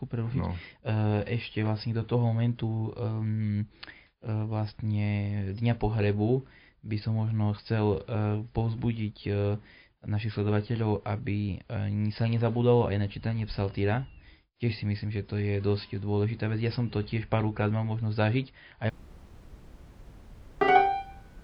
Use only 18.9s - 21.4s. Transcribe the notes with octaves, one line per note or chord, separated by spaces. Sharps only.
G4
F#5
G5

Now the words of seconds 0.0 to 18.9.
prerušiť. No. E, ešte vlastne do toho momentu um, vlastne dňa pohrebu by som možno chcel povzbudiť našich sledovateľov, aby sa nezabudalo aj na čítanie psaltíra, Tiež si myslím, že to je dosť dôležitá vec. Ja som to tiež párkrát mal možnosť zažiť, aj